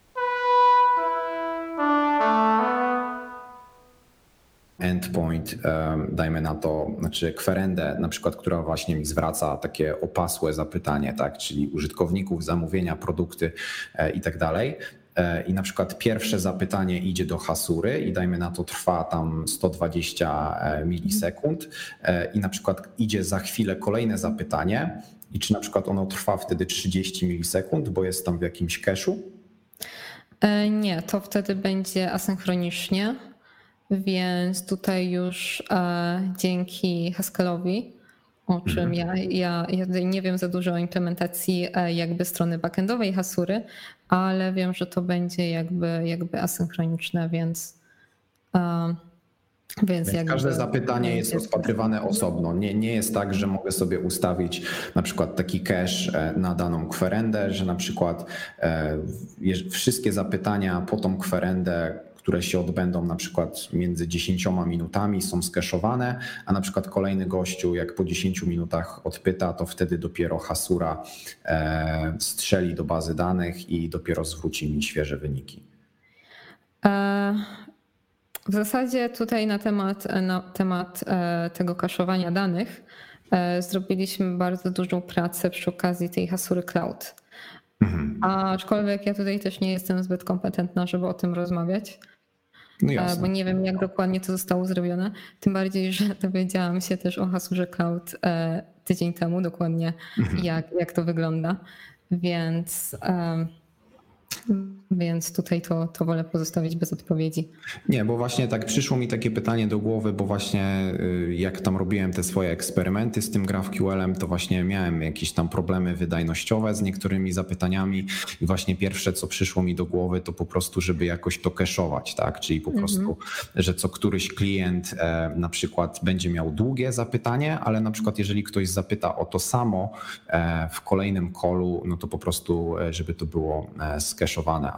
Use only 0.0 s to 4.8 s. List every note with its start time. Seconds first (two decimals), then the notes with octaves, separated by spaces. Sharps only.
0.17 B4
0.98 E4
1.78 D4
2.20 A3
2.59 B3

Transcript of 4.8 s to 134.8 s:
endpoint, dajmy na to, znaczy kwerendę, na przykład, która właśnie mi zwraca takie opasłe zapytanie, tak, czyli użytkowników, zamówienia, produkty e, i tak dalej, E, i na przykład pierwsze zapytanie idzie do hasury i dajmy na to trwa tam 120 e, milisekund. E, i na przykład idzie za chwilę kolejne zapytanie. I czy na przykład ono trwa wtedy 30 milisekund, bo jest tam w jakimś cache'u? Nie, to wtedy będzie asynchronicznie, więc tutaj już dzięki Haskellowi o czym mhm. ja, ja, ja nie wiem za dużo o implementacji e, jakby strony backendowej Hasury, ale wiem, że to będzie jakby, jakby asynchroniczne, więc. Uh, więc, Więc każde zapytanie jest rozpatrywane osobno. Nie, nie jest tak, że mogę sobie ustawić na przykład taki cache e, na daną kwerendę, że na przykład wszystkie zapytania po tą kwerendę które się odbędą na przykład między 10 minutami, są skeszowane, a na przykład kolejny gościu, jak po 10 minutach odpyta, to wtedy dopiero Hasura e, strzeli do bazy danych i dopiero zwróci mi świeże wyniki. E, w zasadzie tutaj na temat, na temat e, tego kaszowania danych zrobiliśmy bardzo dużą pracę przy okazji tej Hasury Cloud. Mhm. Aczkolwiek ja tutaj też nie jestem zbyt kompetentna, żeby o tym rozmawiać. No bo nie wiem, jak dokładnie to zostało zrobione. Tym bardziej, że dowiedziałam się też o Hasurze Cloud e, tydzień temu dokładnie, mhm. jak, jak to wygląda. Więc więc tutaj to, to wolę pozostawić bez odpowiedzi. Nie, bo właśnie tak przyszło mi takie pytanie do głowy, bo właśnie y, jak tam robiłem te swoje eksperymenty z tym GraphQL-em, to właśnie miałem jakieś tam problemy wydajnościowe z niektórymi zapytaniami i właśnie pierwsze, co przyszło mi do głowy, to po prostu, żeby jakoś to cache'ować, tak? Czyli po prostu, mm -hmm. że co któryś klient e, na przykład będzie miał długie zapytanie, ale na przykład jeżeli ktoś zapyta o to samo e, w kolejnym kolu, no to po prostu, e, żeby to było skeszowane